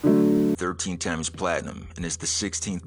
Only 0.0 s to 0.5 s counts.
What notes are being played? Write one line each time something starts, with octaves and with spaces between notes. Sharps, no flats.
D3 F#3 A3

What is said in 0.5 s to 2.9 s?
13 times platinum and is the 16th